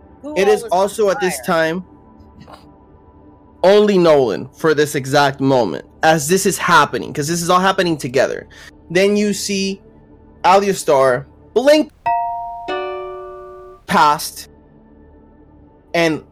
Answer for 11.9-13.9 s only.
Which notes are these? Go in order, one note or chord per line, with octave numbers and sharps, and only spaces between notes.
F5 A#5
F#4 D5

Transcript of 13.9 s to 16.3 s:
past and